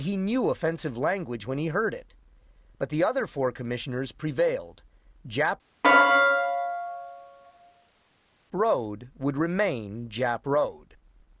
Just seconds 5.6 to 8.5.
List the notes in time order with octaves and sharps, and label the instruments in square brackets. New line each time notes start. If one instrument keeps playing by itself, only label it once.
[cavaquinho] C#5 F5 B5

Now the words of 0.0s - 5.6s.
he knew offensive language when he heard it. But the other four commissioners prevailed. Jap